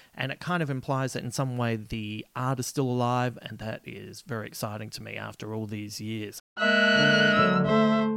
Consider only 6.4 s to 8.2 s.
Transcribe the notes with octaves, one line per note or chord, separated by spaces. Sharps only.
G#3 A#3 E5 F#6
D3
D3 F#3 E6
A3 C5 E5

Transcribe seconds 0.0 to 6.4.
And it kind of implies that in some way the art is still alive, and that is very exciting to me after all these years.